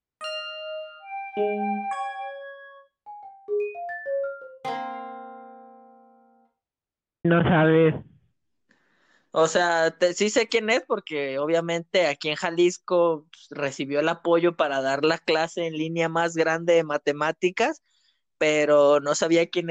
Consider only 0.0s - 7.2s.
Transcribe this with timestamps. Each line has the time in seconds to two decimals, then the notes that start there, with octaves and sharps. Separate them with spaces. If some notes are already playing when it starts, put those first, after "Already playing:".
0.21 D#5 F6
1.01 G5
1.37 G#3
1.91 C#5 G#6
3.06 G#5
3.23 G5
3.48 G#4
3.60 D#7
3.75 F5
3.89 A6
4.06 C#5
4.24 F6
4.41 C5
4.65 A#3 C4